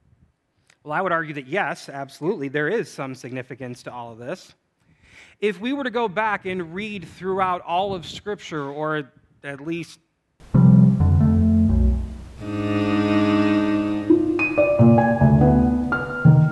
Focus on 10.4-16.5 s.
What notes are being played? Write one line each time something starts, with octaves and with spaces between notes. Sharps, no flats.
C3 F3 G3
F2 D3
F2 A3
B1
G#2 D4 D#4
F4
D#7
D5
A#2
G#5
D2
B3
F6
D#3